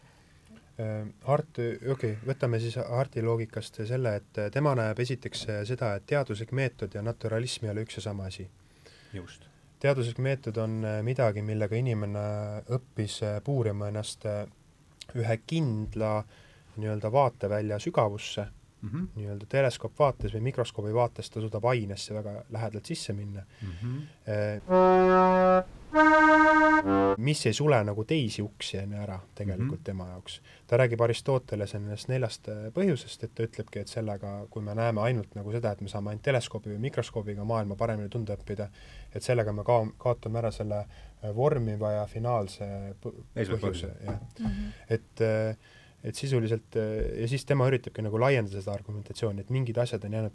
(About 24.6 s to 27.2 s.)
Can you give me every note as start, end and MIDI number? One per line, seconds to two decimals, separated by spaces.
24.69 25.59 54
25.94 26.79 63
26.81 27.13 43